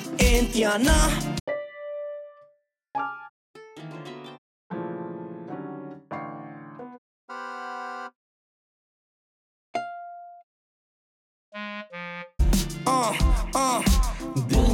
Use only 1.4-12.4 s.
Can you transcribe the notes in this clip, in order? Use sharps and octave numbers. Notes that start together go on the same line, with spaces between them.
D5 B6
G#5 A5 D6 F6
A4
D#3 E3 A3 A#3
D3 F4 C5 C#5
A#3 B3 F#4 E5
C5 G5 A5
A#2 C#3 E3 F3 A3
D3 D#3 F#3 G3 C#4
A1 D3 F5 G5 C#6 C7
B3
B3 G4 C5 F#5 B5 F6
F5
G#3
F3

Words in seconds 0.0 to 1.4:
entiana.